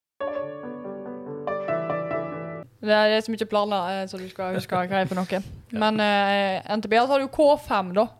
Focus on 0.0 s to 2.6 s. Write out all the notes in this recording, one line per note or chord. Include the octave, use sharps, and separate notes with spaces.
D4 C#5
D5
C#5
D3
B3
G3
B3
D3
G3 D5
E3 E5
E3 D5
E3 E5
E3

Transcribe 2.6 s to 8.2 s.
Det er så mye planer, eh, så du skal huske hva er for noe. Men eh, NTB, så har du K5, da.